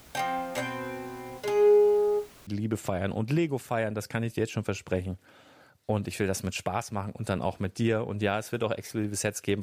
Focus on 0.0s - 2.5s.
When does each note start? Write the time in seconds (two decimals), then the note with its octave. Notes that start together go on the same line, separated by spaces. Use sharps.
0.15 F3 C4 G5
0.55 B2 C4 D#4 G5
1.44 G#3 G#4